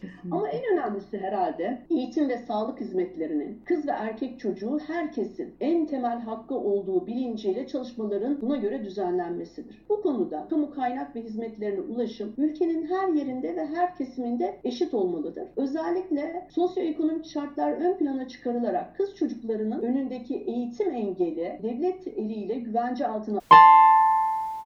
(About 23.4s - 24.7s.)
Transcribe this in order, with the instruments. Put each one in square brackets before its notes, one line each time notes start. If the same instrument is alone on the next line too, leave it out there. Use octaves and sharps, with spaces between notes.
[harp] A5 C6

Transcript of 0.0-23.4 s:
Evet, Ama en önemlisi herhalde eğitim ve sağlık hizmetlerinin kız ve erkek çocuğu herkesin en temel hakkı olduğu bilinciyle çalışmaların buna göre düzenlenmesidir. Bu konuda kamu kaynak ve hizmetlerine ulaşım ülkenin her yerinde ve her kesiminde eşit olmalıdır. Özellikle sosyoekonomik şartlar ön plana çıkarılarak kız çocuklarının önündeki eğitim engeli devlet eliyle güvence altına